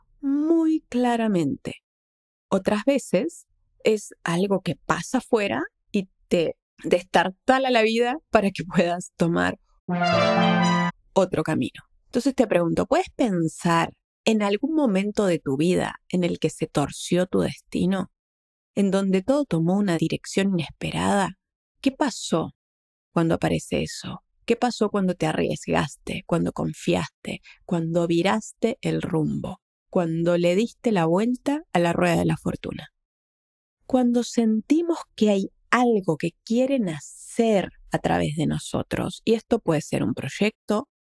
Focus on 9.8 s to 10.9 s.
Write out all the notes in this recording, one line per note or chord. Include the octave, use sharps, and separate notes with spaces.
F3
F5
E5
A2 D5
E5
F3 G5
F3 B5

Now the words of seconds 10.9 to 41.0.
otro camino. Entonces te pregunto, ¿puedes pensar en algún momento de tu vida en el que se torció tu destino, en donde todo tomó una dirección inesperada, ¿qué pasó cuando aparece eso? ¿Qué pasó cuando te arriesgaste, cuando confiaste, cuando viraste el rumbo, cuando le diste la vuelta a la rueda de la fortuna? Cuando sentimos que hay algo que quieren hacer a través de nosotros, y esto puede ser un proyecto,